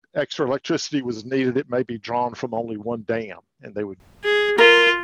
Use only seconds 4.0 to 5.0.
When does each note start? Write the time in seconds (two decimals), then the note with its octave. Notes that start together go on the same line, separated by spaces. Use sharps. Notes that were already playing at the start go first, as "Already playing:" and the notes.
4.24 G#4
4.58 F4 A#4